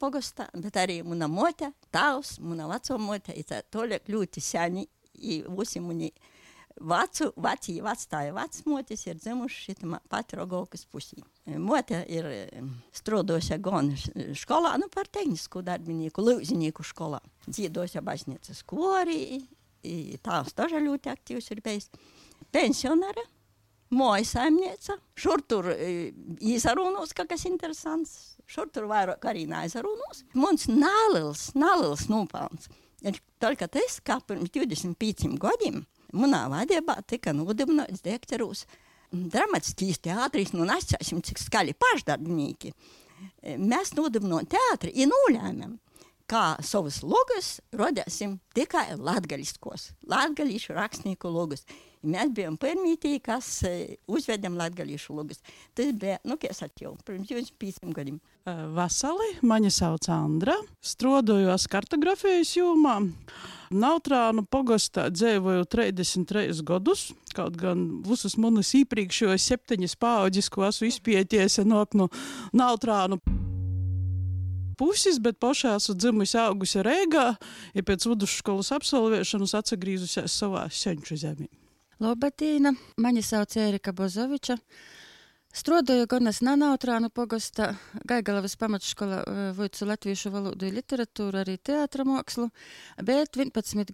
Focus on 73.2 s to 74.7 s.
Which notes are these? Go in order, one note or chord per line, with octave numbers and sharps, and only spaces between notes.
F#2